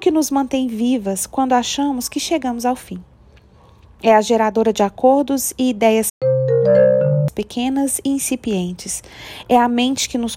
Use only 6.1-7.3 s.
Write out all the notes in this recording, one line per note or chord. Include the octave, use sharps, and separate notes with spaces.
C3 C5
A#4
G3 D5
C5
D3